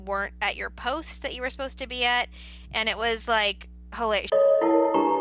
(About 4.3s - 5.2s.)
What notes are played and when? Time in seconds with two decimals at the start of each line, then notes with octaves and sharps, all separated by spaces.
4.32 A4 C#5 D#5
4.61 E4 A4 A#4 C#5 F#5 A5
4.94 D4 G4 B4 A#5 C#6